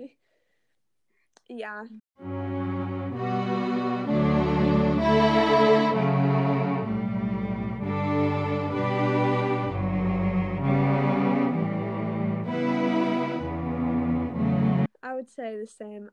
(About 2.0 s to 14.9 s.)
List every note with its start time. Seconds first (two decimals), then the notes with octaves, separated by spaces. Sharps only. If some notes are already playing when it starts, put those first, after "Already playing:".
2.21 G2 F#3 C#4
3.15 B2 G3 B3 F#4
4.08 D2 D3 F#3 A3 D4
5.01 D3 A3 E4 A4
5.95 C#3 F#3 A3
6.88 B1 A2 G3
7.81 G2 D3 G3 D4 A4
8.75 B2 G3 D4 G4 B4
9.68 G1 G2 F#3
10.61 C#3 G3 B3
11.55 A2 E3 G3
12.48 C#3 G3 B3 E4 B4
13.42 E2 C#3 E3 B3
14.35 E2 C#3 F#3 A3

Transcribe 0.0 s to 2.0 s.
yeah,